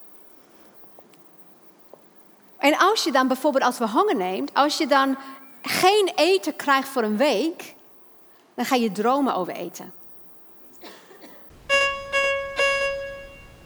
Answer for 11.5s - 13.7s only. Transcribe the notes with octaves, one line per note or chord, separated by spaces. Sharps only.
C#5
C#5
C#5